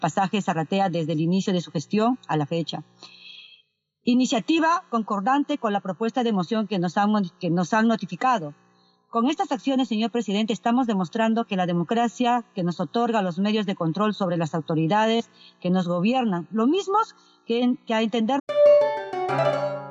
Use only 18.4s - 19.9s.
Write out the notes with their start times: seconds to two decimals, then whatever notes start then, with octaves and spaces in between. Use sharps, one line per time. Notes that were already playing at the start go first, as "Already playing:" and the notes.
18.49 D5
18.66 C#5
18.81 A4
18.97 G4
19.13 F#4
19.29 C#3 G3 C#4 G4
19.38 E5
19.45 D5
19.53 C#5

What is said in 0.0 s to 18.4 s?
pasaje Zarratea desde el inicio de su gestión a la fecha. Iniciativa concordante con la propuesta de moción que nos han, que nos han notificado. Con estas acciones, señor presidente, estamos demostrando que la democracia que nos otorga los medios de control sobre las autoridades que nos gobiernan, lo mismos que, a entender